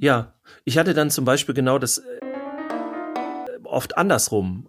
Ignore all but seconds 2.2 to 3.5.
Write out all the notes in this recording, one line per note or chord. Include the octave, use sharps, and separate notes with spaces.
C4
C#4
D4
D#4
A#3 D4 E4
D#4 F4
B3 D4 E4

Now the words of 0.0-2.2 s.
Ja, ich hatte dann zum Beispiel genau das, äh,